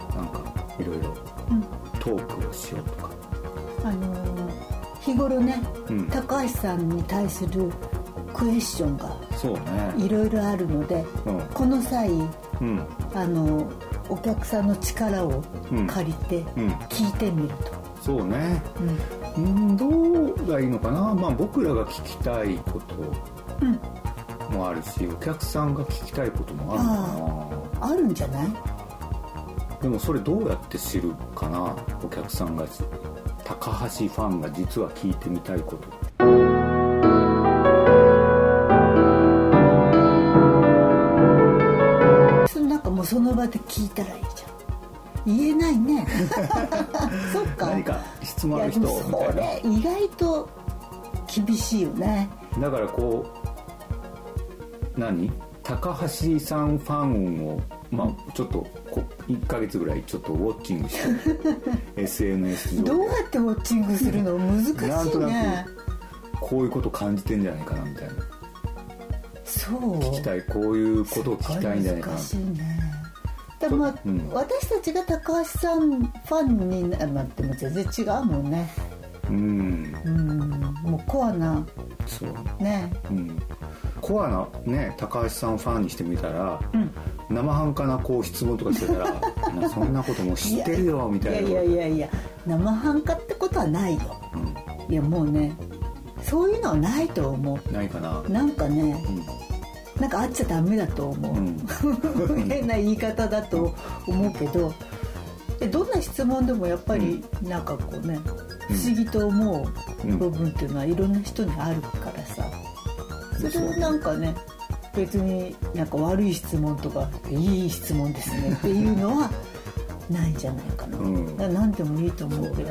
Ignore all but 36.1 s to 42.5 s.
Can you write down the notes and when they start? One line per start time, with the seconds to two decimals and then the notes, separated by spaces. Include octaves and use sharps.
36.20 E2 B2 A3 F#4
37.03 E2 B2 A3 E4
37.23 E4
37.44 G4
37.65 C#5
37.86 E2 B2 A3 B4
38.69 E2 B2 A3 G4
38.96 E4
39.24 E4
39.52 D2 C#3 G3 B3 D4
39.93 E4
40.34 D2 C#3 G3 B3 E4
40.62 D4
40.90 E4
41.17 D2 C#3 G3 B3 E4
41.38 A4
41.60 A4
41.80 C#5
42.01 D2 C#3 G3 B3 B4
42.28 B4